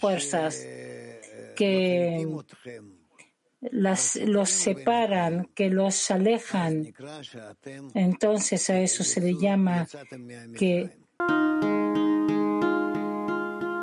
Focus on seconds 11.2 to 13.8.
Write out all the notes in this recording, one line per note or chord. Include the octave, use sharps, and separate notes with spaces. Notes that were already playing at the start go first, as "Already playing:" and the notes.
Already playing: F4
D#4
G#3
D#4
G#3
F4
G#3
F4
F4